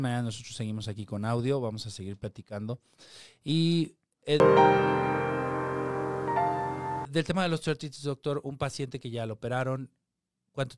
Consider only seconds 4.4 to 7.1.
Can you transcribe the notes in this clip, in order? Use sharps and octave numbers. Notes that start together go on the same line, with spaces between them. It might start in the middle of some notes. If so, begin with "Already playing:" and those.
Already playing: F1 F2 D#3 G3 A#4 C5
G5 A#5
A#5
F5 A5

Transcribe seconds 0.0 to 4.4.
maneras nosotros seguimos aquí con audio, vamos a seguir platicando. Y eh,